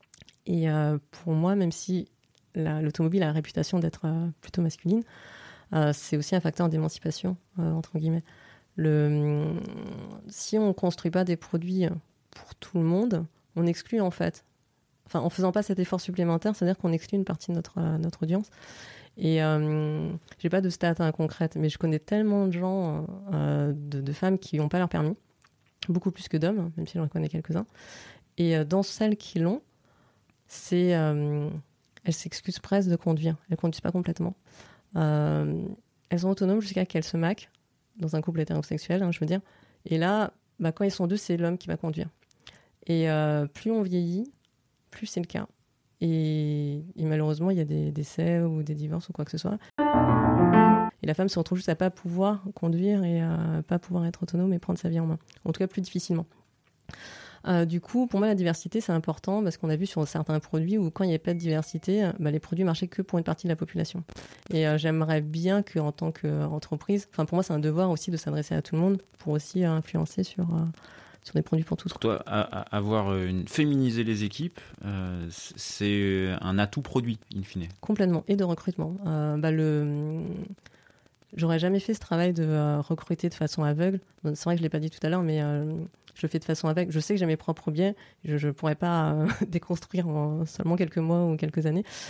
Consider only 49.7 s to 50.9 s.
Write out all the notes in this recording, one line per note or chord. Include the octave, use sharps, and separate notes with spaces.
D4
B1
A2
B1
F3
A3
A3